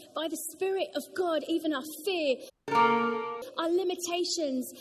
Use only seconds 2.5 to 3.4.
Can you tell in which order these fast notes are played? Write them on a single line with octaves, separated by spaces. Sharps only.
A4 A#4 A#3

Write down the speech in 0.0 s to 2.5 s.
by the Spirit of God, even our fear,